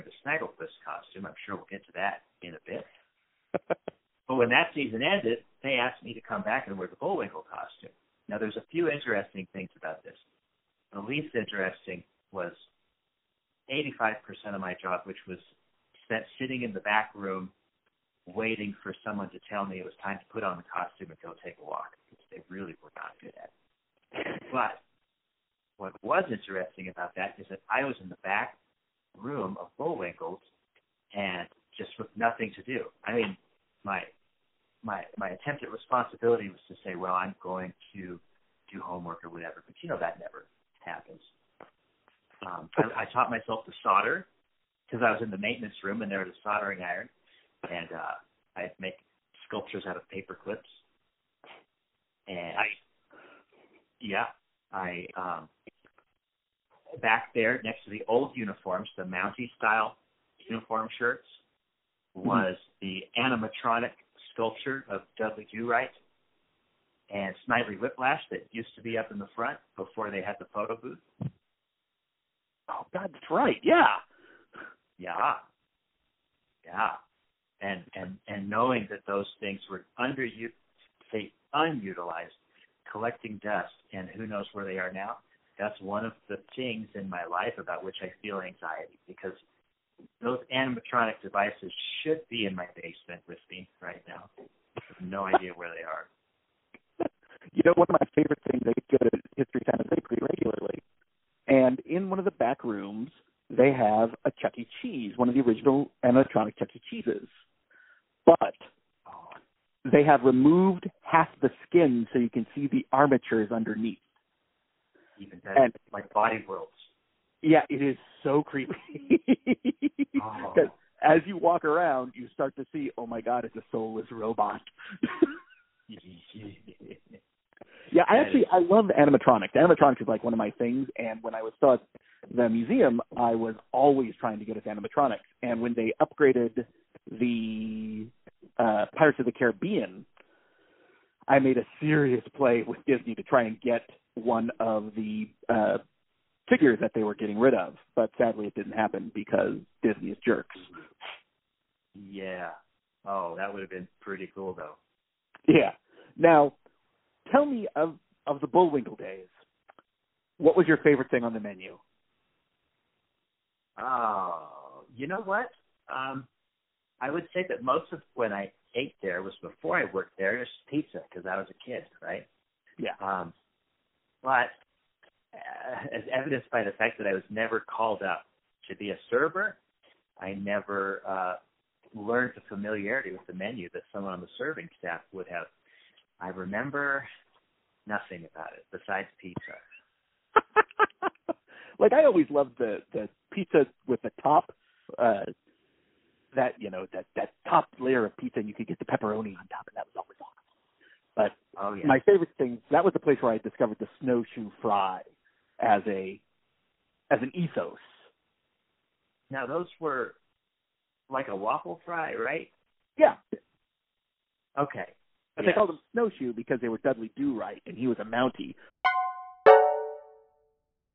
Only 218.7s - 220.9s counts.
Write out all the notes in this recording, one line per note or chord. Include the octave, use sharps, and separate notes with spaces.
F#5 C6
A4 C#5 D5 F#5 G5 A#5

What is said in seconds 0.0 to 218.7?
the Snagglepuss costume. I'm sure we'll get to that in a bit. but when that season ended, they asked me to come back and wear the Bullwinkle costume. Now, there's a few interesting things about this. The least interesting was 85% of my job, which was spent sitting in the back room waiting for someone to tell me it was time to put on the costume and go take a walk, which they really were not good at. But what was interesting about that is that I was in the back room of Bullwinkles and just with nothing to do. I mean, my my my attempt at responsibility was to say, well, I'm going to do homework or whatever, but you know that never happens. Um, I, I taught myself to solder because I was in the maintenance room and there was a soldering iron, and uh, I'd make sculptures out of paper clips. And I, yeah, I um, back there next to the old uniforms, the Mountie style uniform shirts, was the animatronic sculpture of Dudley Do Right and Snidely Whiplash that used to be up in the front before they had the photo booth. Oh, God, that's right. Yeah. Yeah. Yeah. And and and knowing that those things were under you, say unutilized, collecting dust, and who knows where they are now. That's one of the things in my life about which I feel anxiety because those animatronic devices should be in my basement with me right now. I have no idea where they are. you know, one of my favorite things, I go to History Time Channel pretty regularly, and in one of the back rooms, they have a Chuck E. Cheese, one of the original animatronic Chuck E. Cheeses. But they have removed half the skin so you can see the armatures underneath. Even better, and, like Body Worlds. Yeah, it is so creepy. oh. As you walk around, you start to see, oh my god, it's a soulless robot. yeah, I actually I love animatronics. Animatronics is like one of my things, and when I was still at the museum, I was always trying to get us animatronics. And when they upgraded the uh, Pirates of the Caribbean, I made a serious play with Disney to try and get one of the uh, figures that they were getting rid of. But sadly, it didn't happen because Disney is jerks. Yeah. Oh, that would have been pretty cool, though. Yeah. Now, tell me of of the Bullwinkle days. What was your favorite thing on the menu? Oh, you know what? Um, I would say that most of when I ate there was before I worked there. It was pizza because I was a kid, right? Yeah. Um, but as evidenced by the fact that I was never called up to be a server, I never uh, learned the familiarity with the menu that someone on the serving staff would have. I remember nothing about it besides pizza. like I always loved the the pizza with the top uh that you know that that top layer of pizza and you could get the pepperoni on top and that was always awesome. But oh, yeah. my favorite thing that was the place where I discovered the snowshoe fry as a as an ethos. Now those were like a waffle fry, right? Yeah. Okay. But yes. they called them snowshoe because they were Dudley Do Right, and he was a Mountie